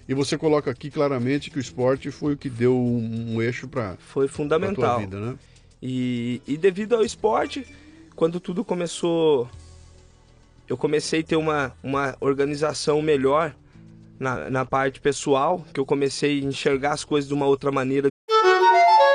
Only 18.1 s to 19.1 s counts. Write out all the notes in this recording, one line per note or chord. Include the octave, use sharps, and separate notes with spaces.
A4
F#4
A#5
F5
A5
C#5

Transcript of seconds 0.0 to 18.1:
E você coloca aqui claramente que o esporte foi o que deu um, um eixo para Foi a tua fundamental. vida, né? E, e devido ao esporte, quando tudo começou, eu comecei a ter uma, uma organização melhor na, na parte pessoal, que eu comecei a enxergar as coisas de uma outra maneira